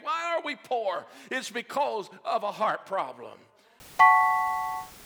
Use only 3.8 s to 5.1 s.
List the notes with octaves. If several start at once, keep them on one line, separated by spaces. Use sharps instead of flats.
F#5 A5 C#6 B6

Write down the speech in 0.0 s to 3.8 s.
Why are we poor? It's because of a heart problem.